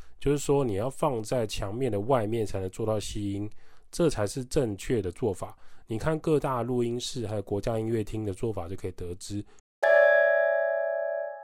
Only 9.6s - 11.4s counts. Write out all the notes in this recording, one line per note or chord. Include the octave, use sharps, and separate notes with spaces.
C#5 D5 E5 G#5 G#6 A6